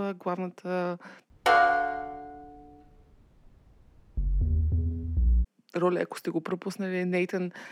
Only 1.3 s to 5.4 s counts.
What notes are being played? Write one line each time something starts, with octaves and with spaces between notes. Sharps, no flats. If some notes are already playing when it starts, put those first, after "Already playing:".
D3 F#4 F5
F#1
D#2
E2
A#1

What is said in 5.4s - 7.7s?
роля, ако сте го пропуснали, Нейтан